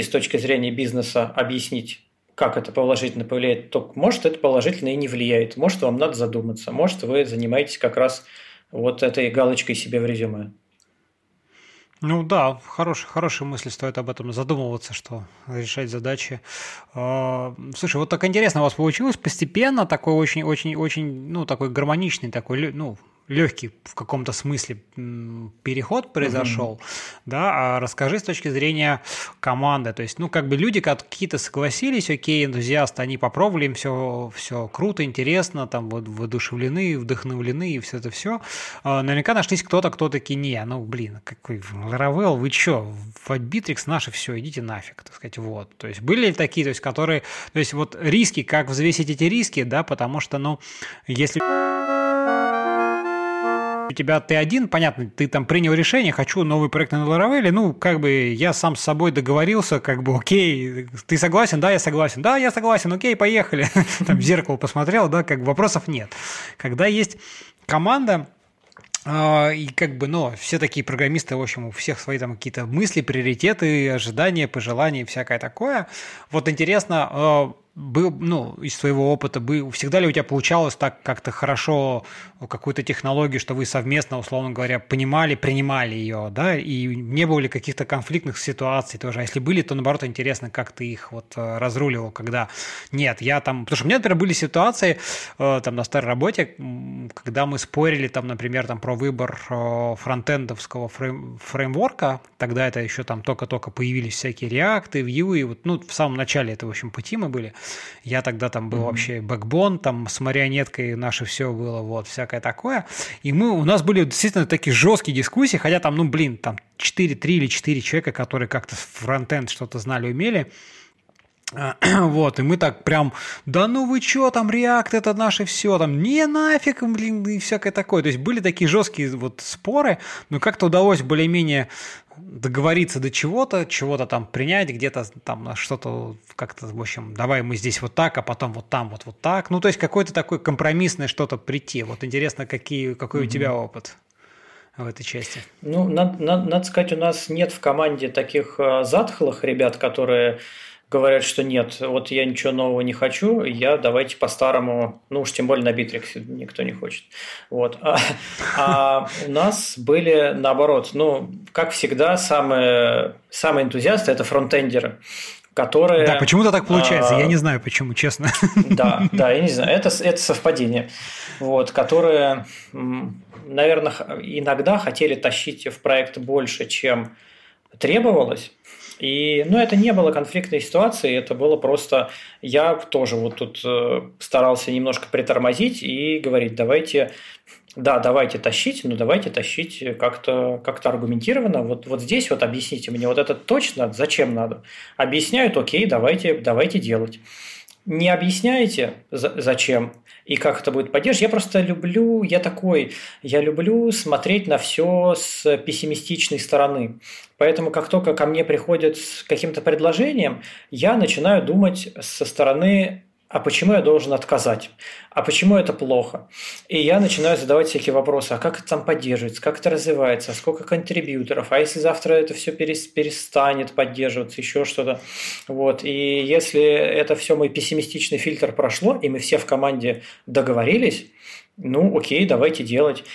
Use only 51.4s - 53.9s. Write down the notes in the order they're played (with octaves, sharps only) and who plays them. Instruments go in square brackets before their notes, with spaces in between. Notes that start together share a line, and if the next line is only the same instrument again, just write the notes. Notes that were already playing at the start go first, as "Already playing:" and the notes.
Already playing: [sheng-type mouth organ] F#4 E5
C#4
C#4
A#3 F#5
G5
F4
G#5
F4 A5
A#3